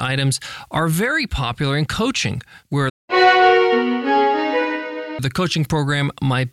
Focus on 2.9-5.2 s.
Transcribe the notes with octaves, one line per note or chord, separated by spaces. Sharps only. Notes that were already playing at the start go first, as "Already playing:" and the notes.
F#4 B4
A#4
B3
C#4 G#4
D#4
B4
D#4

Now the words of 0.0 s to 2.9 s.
items are very popular in coaching, where